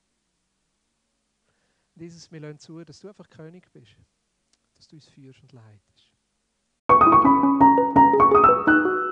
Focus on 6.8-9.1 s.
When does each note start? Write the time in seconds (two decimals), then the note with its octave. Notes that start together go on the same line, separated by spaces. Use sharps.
6.89 B4 C#6
7.01 D#6
7.07 E4
7.12 C#6
7.24 C#4 B5
7.43 C#4
7.61 C#4 A#5
7.78 B4
7.96 C#4 A#5
8.13 G#4
8.20 C#6
8.31 G#4 D#6
8.44 B4 E6
8.67 D#4 F#6
8.85 F#4